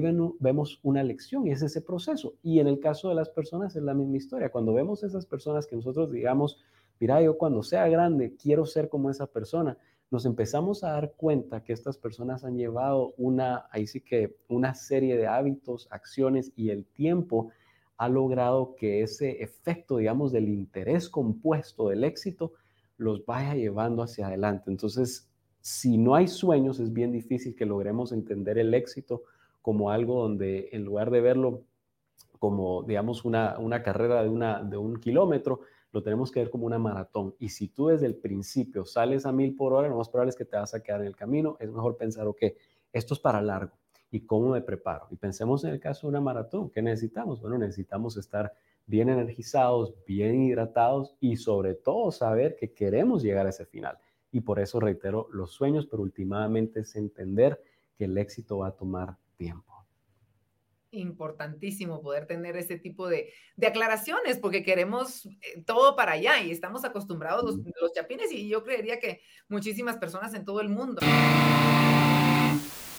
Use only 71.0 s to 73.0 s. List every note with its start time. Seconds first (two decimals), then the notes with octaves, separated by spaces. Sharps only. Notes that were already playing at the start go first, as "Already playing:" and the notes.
71.02 D3 A#3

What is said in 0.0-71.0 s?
vemos una lección y es ese proceso. Y en el caso de las personas es la misma historia. Cuando vemos esas personas que nosotros digamos, mira, yo cuando sea grande quiero ser como esa persona, nos empezamos a dar cuenta que estas personas han llevado una, ahí sí que una serie de hábitos, acciones y el tiempo ha logrado que ese efecto, digamos, del interés compuesto del éxito los vaya llevando hacia adelante. Entonces, si no hay sueños, es bien difícil que logremos entender el éxito como algo donde en lugar de verlo como, digamos, una, una carrera de, una, de un kilómetro, lo tenemos que ver como una maratón. Y si tú desde el principio sales a mil por hora, lo más probable es que te vas a quedar en el camino. Es mejor pensar, ok, esto es para largo. ¿Y cómo me preparo? Y pensemos en el caso de una maratón. ¿Qué necesitamos? Bueno, necesitamos estar bien energizados, bien hidratados y sobre todo saber que queremos llegar a ese final. Y por eso reitero los sueños, pero últimamente es entender que el éxito va a tomar tiempo. Importantísimo poder tener ese tipo de, aclaraciones porque queremos eh, todo para allá y estamos acostumbrados los, los, chapines y yo creería que muchísimas personas en todo el mundo